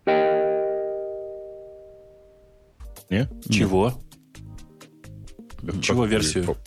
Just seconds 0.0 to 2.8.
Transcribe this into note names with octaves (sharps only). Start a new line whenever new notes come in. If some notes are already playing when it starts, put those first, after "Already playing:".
G4 A#4 D#5 G5